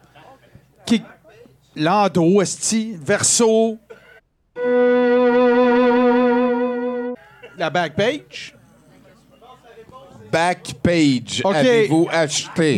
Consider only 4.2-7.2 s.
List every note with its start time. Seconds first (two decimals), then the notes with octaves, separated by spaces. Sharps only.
4.61 B3 B4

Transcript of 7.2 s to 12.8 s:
la backpage? Backpage, avez-vous acheté?